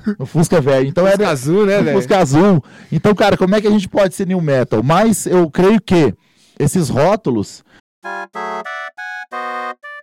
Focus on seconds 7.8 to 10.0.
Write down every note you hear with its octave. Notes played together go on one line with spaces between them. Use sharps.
G3 F4 G#5
F#3 A3 G#4 E5
D5 E5 F#5
F#5 G#5
B3 F#4 C5 D#5
D5